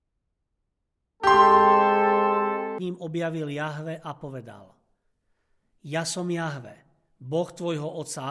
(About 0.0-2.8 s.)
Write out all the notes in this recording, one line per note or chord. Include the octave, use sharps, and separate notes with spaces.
G#3 C4 G4 A4 C6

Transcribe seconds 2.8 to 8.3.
ním objavil Jahve a povedal Ja som Jahve, Boh tvojho otca